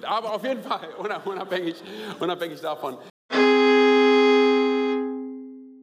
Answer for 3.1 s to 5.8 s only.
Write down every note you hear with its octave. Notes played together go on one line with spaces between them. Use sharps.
C4 G#4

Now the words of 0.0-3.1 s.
Aber auf jeden Fall, unabhängig, unabhängig davon.